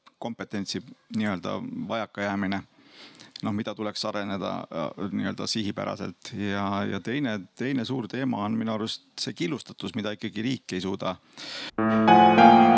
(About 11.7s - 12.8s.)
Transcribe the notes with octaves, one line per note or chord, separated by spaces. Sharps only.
A2
F3 F#5 G#5
A#3 F5 G5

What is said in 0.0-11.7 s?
kompetentsi nii-öelda vajakajäämine noh, mida tuleks areneda äh, nii-öelda sihipäraselt ja, ja teine, teine suur teema on minu arust see killustatus, mida ikkagi riik ei suuda